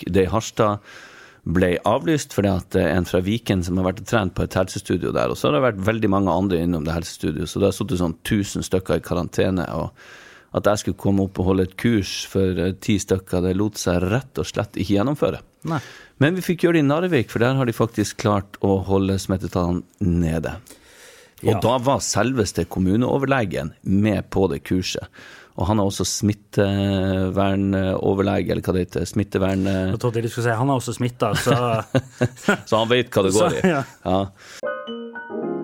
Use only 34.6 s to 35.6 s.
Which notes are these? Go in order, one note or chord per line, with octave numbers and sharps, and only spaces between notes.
C5 D5 D#6 F#6
A#3 F#7
A#5 F#6
A#3 D#4 E4 G4 G#4
E3 G#3 B3 C#4 F4 G#4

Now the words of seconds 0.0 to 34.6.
Det i Harstad ble avlyst fordi at er en fra Viken som har vært og trent på et helsestudio der. Og så har det vært veldig mange andre innom det helsestudioet, så det har sittet sånn 1000 stykker i karantene. og at jeg skulle komme opp og holde et kurs for eh, ti stykker, det lot seg rett og slett ikke gjennomføre. Nei. Men vi fikk gjøre det i Narvik, for der har de faktisk klart å holde smittetallene nede. Og Ja. da var selveste kommuneoverlegen med på det kurset. Og han er også smittevernoverlege, eller hva det heter. Smittevern... eh, Jeg trodde du skulle si han er også smitta, så Så han vet hva det går i. Ja.